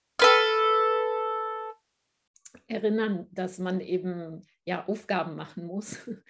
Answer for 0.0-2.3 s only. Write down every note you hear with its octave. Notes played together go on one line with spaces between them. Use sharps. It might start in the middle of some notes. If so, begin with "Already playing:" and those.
A4 B4 F6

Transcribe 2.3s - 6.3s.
erinnern, dass man eben ja Aufgaben machen muss.